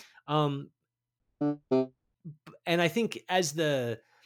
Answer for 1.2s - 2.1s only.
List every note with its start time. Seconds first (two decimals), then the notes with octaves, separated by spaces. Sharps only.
1.41 D3
1.71 C3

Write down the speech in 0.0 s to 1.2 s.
Um